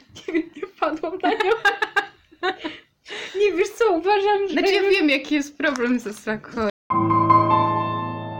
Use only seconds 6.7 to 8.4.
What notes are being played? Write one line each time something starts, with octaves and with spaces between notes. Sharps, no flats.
A2 E3 C6
C6
C6
A5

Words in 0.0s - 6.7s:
Nie, nie wpadłam na nią. Nie wiesz co, uważam, że... Znaczy ja wiem, jaki jest problem ze Slughornem.